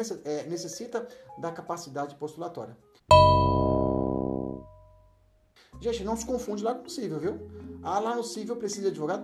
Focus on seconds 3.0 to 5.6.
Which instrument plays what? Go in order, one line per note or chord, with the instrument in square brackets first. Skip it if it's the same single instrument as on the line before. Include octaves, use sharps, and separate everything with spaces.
[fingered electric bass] F#1 [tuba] C2 [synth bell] D#5 [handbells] B5